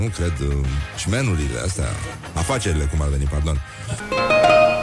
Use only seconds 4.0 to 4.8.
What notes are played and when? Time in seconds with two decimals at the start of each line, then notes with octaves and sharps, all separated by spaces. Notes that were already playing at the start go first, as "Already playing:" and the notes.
Already playing: G#3
4.12 C5
4.17 A#2
4.30 D#5
4.43 A#2 F5
4.49 D#5